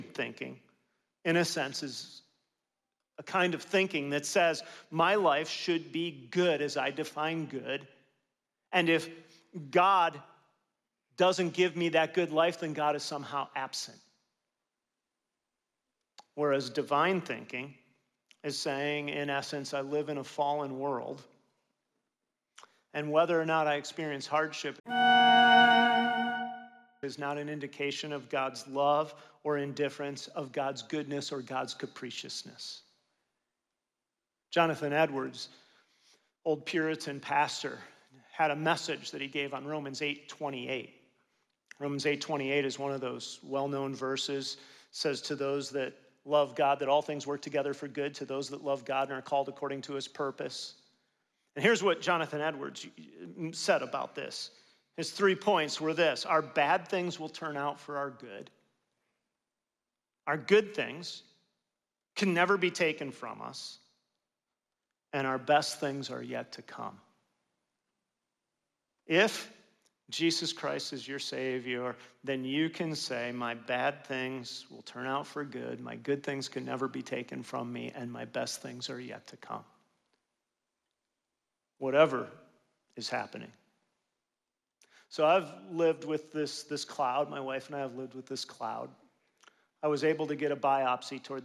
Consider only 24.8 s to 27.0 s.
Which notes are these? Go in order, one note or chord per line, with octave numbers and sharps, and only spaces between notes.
A#3 F#5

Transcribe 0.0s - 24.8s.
thinking, in a sense, is a kind of thinking that says, my life should be good as I define good. And if God doesn't give me that good life, then God is somehow absent. Whereas divine thinking is saying, in essence, I live in a fallen world and whether or not I experience hardship